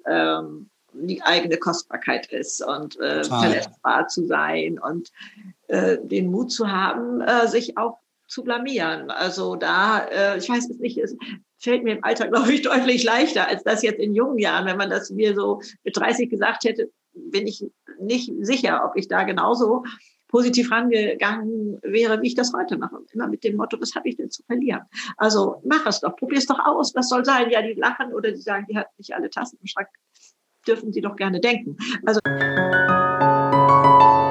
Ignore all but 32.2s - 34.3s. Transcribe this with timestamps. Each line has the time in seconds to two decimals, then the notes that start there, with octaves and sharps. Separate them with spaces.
32.25 C#3 G#6
32.41 A6
32.57 F#3 G#6
32.73 F#6
32.89 F#3 D#6
33.20 C#3 A5
33.52 C#3 B5
33.69 C#6
33.84 C#3 B5
34.00 A5